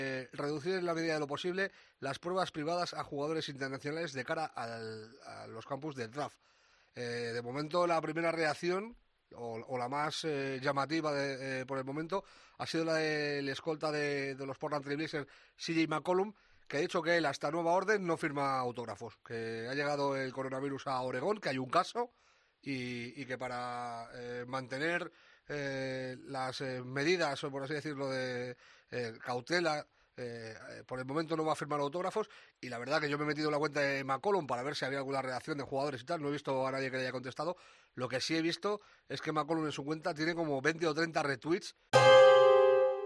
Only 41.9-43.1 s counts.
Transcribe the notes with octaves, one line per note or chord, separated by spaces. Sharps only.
G4 G#4 C5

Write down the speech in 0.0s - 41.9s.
reducir en la medida de lo posible las pruebas privadas a jugadores internacionales de cara a los campus del draft. de momento, la primera reacción o, la más eh, llamativa de, eh, por el momento ha sido la del escolta de, los Portland Trailblazers, CJ McCollum, que ha dicho que él hasta nueva orden no firma autógrafos, que ha llegado el coronavirus a Oregón, que hay un caso y, que para eh, mantener las medidas, o por así decirlo, de cautela eh, por el momento no va a firmar autógrafos y la verdad que yo me he metido en la cuenta de McCollum para ver si había alguna reacción de jugadores y tal, no he visto a nadie que le haya contestado. Lo que sí he visto es que McCollum en su cuenta tiene como 20 o 30 retweets